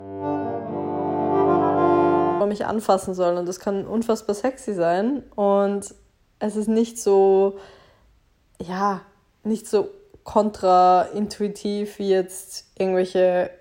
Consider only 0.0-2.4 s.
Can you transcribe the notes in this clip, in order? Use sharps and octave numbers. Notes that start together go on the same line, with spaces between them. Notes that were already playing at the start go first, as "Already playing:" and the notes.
Already playing: G2
D3 D4
A#2 A#3
G2 D3 F3 A3
G3
A3
G3
A3
A3
G3 G4
F3 F4
E3 E4
F3 F4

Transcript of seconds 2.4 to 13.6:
er mich anfassen soll und das kann unfassbar sexy sein und es ist nicht so, ja, nicht so kontraintuitiv wie jetzt irgendwelche